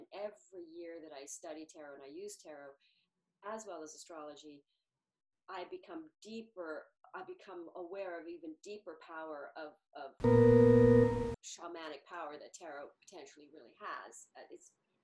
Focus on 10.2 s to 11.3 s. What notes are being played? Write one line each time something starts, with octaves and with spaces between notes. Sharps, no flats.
A#2 B3 A#4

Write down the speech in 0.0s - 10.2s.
And every year that I study tarot and I use tarot, as well as astrology, I become deeper. I become aware of even deeper power of, of